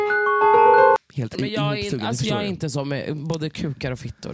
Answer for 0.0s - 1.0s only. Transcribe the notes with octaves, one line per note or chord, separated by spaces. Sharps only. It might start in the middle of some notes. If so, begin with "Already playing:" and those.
Already playing: G#4
F#6
C#6
G#4 A5
A#4
A5
B4
C5 F#6